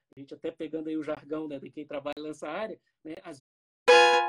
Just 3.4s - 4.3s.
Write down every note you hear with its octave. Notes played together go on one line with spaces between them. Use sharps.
F4 B4 G#5